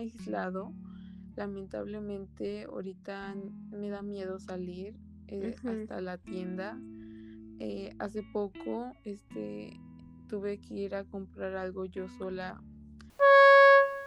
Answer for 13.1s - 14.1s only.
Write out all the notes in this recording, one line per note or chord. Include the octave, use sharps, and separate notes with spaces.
C#5